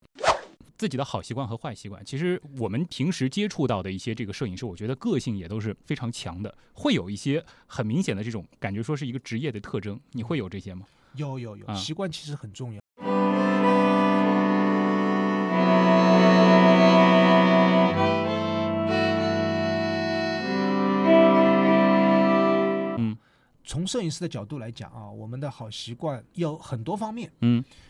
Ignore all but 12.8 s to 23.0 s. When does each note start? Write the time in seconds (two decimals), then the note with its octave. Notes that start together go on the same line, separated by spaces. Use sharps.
13.02 C3 G3 B3 D4 G4 B4
13.33 A4 C5
13.63 G4 B4
14.26 F#4 A4
15.49 C3 F#3 B3 E4
16.10 F#4 A4
16.41 F#4
17.95 G2 E3 A3 E4 G4 B4
18.26 A4 C5
18.87 F#4 A4
19.19 F#4
20.43 D3 G3 C4
21.04 E4
21.35 E4
21.65 E4 G4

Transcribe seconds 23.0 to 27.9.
嗯从摄影师的角度来讲啊，我们的好习惯有很多方面。嗯